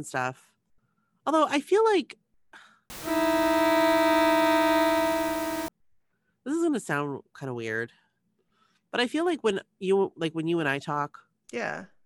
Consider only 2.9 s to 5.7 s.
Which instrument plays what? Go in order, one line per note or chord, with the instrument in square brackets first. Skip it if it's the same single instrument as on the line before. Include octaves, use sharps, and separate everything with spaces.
[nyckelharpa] D#4 E4